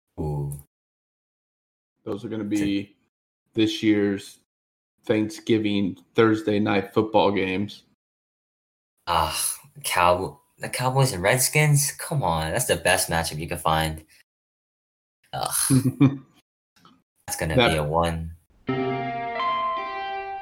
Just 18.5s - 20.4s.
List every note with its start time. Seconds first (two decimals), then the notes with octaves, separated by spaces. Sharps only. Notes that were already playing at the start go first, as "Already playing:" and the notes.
18.69 C3 A#3
19.35 E5 C6
19.78 G4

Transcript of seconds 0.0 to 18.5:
Ooh. Those are going to be this year's Thanksgiving Thursday night football games. Ah, Cow the Cowboys and Redskins. Come on, that's the best matchup you could find. Ugh, that's gonna That- be a one.